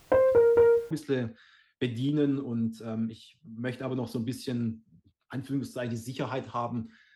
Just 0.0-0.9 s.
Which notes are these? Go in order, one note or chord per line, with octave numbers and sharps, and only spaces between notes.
C5
A#4
A#4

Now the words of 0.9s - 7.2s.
bisschen bedienen. Und ähm, ich möchte aber noch so ein bisschen, Anführungszeichen, die Sicherheit haben,